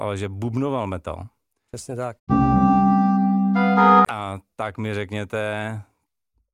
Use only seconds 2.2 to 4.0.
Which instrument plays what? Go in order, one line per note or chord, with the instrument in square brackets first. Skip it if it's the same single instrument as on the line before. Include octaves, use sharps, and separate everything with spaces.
[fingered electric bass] C2 A3 C#4 [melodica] G4
[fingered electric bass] G3 G#3 C4
[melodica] B3 F5
B3 G#4 A#4